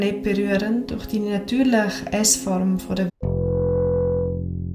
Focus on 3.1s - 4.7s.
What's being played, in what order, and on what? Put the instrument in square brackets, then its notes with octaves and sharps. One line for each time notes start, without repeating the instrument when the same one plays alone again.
[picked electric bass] F1 [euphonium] B4